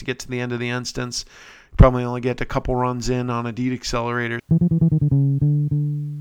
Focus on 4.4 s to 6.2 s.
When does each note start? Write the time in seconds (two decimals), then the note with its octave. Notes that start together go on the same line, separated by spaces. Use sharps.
4.51 E3
4.61 F3
4.71 E3
4.81 E3
4.92 D#3
5.01 D3
5.11 C#3
5.42 D3
5.71 D3